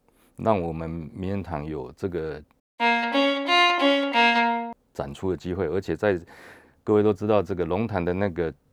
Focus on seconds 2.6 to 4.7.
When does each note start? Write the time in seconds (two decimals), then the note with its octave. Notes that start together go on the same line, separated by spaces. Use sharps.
2.80 A#3
3.13 C#4
3.47 F4
3.80 C#4
4.13 A#3